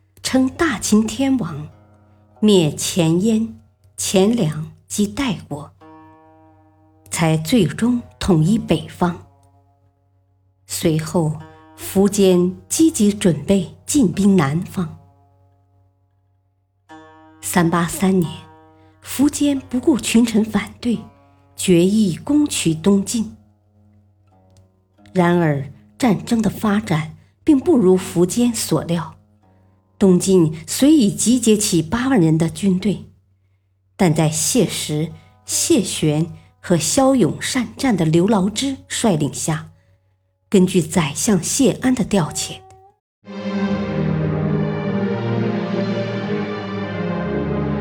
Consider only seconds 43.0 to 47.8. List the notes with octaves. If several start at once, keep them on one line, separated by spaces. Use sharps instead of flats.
G#2 G3 C5
D#2 D#3 G3
G2 D#3 G#3
G#2 D#3 G#3 D5
A#2 G3 A#4
A#2 F3 G#3
A#2 G3 D5
G#2 D#3 G#3
G#2 G3 D5
G#2 F3 G#3 C5
D#2 D3 G#3